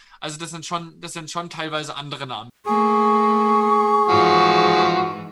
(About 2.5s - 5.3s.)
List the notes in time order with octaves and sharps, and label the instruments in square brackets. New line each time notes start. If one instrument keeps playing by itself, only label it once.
[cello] A3 A#3 [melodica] G#4 [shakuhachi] C#6
[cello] G#2 E3 [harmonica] F3 F#4